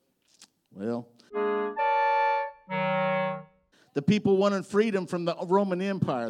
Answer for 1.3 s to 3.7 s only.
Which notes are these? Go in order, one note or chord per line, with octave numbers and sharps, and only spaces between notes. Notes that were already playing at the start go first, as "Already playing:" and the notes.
G#3 A#3 D4 G#4
A#4 C#5 D5 A5
D#3 F#3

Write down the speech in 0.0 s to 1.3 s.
Well,